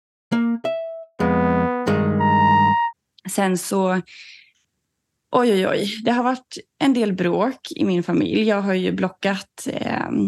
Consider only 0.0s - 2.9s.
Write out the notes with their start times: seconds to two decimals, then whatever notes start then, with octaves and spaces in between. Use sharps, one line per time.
0.32 A#3
0.65 E5
1.20 F2 G#3 B3
1.87 G2 D#3 G#3
2.20 A#5